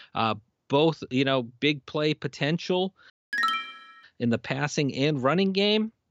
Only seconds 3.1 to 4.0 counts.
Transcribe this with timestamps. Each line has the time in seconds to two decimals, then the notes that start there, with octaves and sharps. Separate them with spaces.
3.33 G#6
3.38 A#6
3.43 E6
3.48 G7
3.53 D7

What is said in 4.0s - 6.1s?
in the passing and running game.